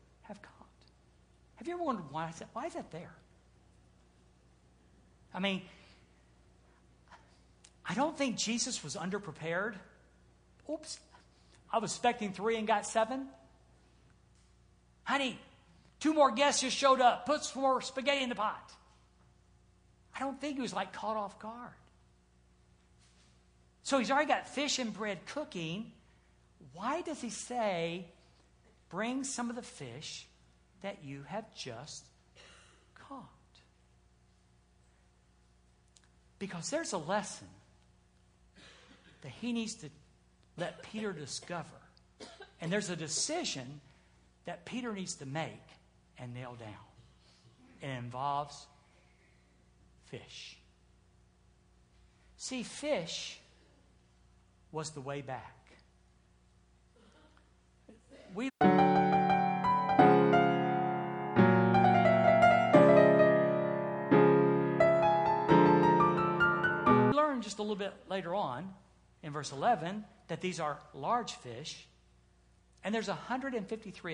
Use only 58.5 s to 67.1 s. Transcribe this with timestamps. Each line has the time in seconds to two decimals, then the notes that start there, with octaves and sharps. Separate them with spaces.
58.61 D3 F#3 F#5
58.78 G5
58.96 G5
59.12 G5
59.30 G5
59.64 B5
59.89 G5
59.99 C#3 F3 G#3 F#5
60.33 F5
61.36 A#2 F#3
61.74 G5
61.84 F#5
61.94 F5
62.05 E5
62.24 F5
62.27 E5
62.42 F5
62.51 E5
62.73 C#3 F3 G#3 D5
62.89 E5
62.97 D#5
63.19 D#5
64.11 C#3 F3 G#3
64.80 E5
65.02 G#5
65.26 A5
65.49 D3 F3 G#3 A#5
65.66 A5
65.83 A#5
66.00 D6
66.17 E6
66.40 F6
66.64 F#6
66.86 B2 G#3 D6